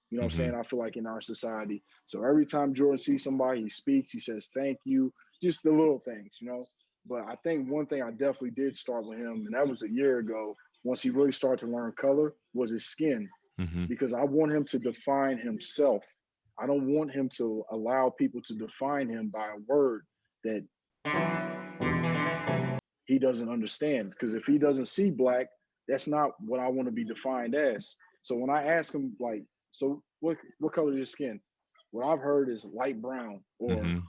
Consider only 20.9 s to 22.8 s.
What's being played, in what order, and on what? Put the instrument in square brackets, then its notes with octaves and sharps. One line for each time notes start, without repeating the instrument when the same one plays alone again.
[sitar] D3
[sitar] E3 [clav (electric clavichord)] F#3 B3 E4
[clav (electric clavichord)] E2 B2 G3 [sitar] D3
[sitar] E3
D3
E3
[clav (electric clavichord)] C3 F#3 A3 [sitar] E3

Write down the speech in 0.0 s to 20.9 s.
You know mm-hmm. I'm saying? I feel like in our society. So every time Jordan sees somebody, he speaks, he says thank you, just the little things, you know. But I think one thing I definitely did start with him, and that was a year ago, once he really started to learn color, was his skin. Mm-hmm. Because I want him to define himself. I don't want him to allow people to define him by a word that